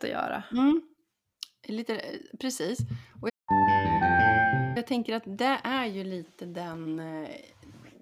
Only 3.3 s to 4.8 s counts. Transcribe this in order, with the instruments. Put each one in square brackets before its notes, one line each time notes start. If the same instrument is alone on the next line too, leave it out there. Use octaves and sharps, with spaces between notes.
[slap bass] G2 [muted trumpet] A5
[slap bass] G2
E2
[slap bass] F2 [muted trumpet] G5
[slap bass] A2
C3